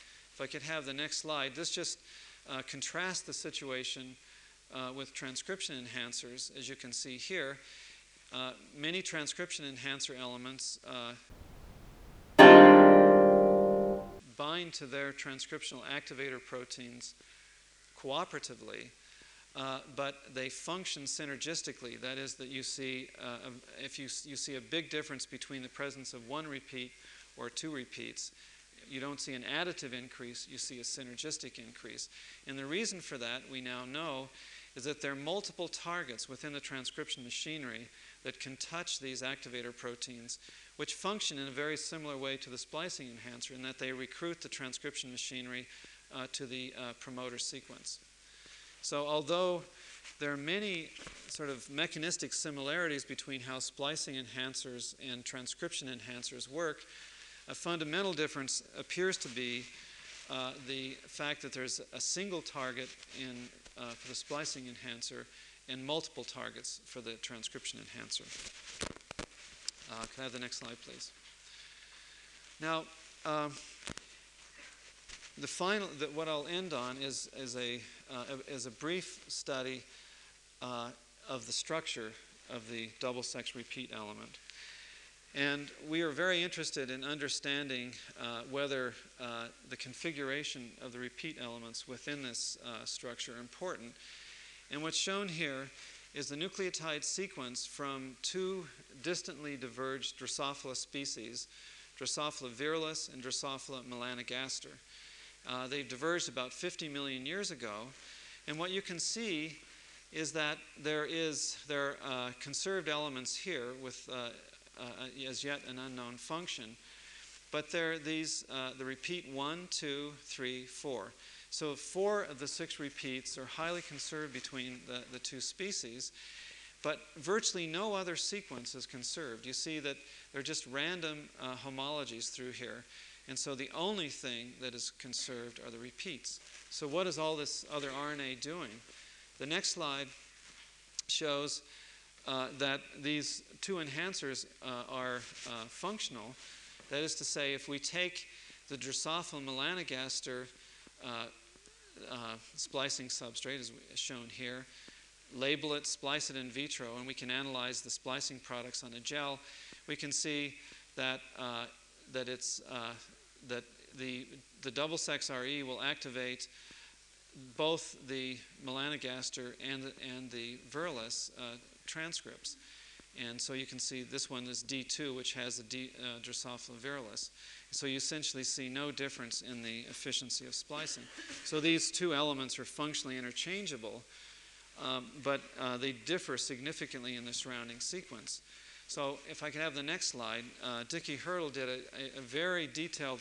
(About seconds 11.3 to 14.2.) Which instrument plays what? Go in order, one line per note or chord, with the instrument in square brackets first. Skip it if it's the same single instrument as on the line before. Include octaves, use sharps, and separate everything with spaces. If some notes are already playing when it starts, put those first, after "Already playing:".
[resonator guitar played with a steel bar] D#3 G3 G#3 C4 D4 F4